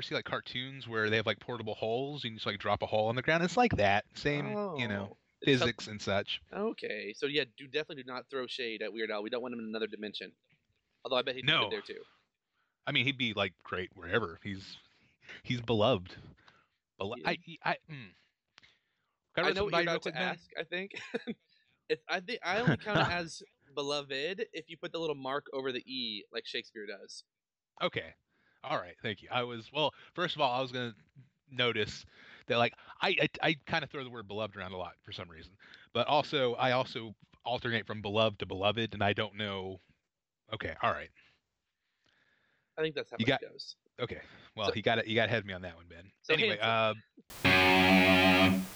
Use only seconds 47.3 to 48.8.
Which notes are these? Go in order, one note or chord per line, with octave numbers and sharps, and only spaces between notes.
F#2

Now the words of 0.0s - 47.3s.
see like cartoons where they have like portable holes? And you can just like drop a hole on the ground. It's like that. Same. You know. Physics and such. Okay, so yeah, do definitely do not throw shade at Weird Al. We don't want him in another dimension. Although I bet he'd be No. good there too. I mean, he'd be like great wherever. He's he's beloved. Belo- Yeah. I I. Mm. I know what you're about to ask. I think. it's, I think I only count it as beloved if you put the little mark over the e, like Shakespeare does. Okay. All right. Thank you. I was well. First of all, I was gonna notice that like I I, I kind of throw the word beloved around a lot for some reason, but also I also alternate from beloved to beloved, and I don't know. Okay. All right. I think that's how You it got- goes. Okay. Well, So- you got it. You got ahead of me on that one, Ben. So anyway, Hanson. uh,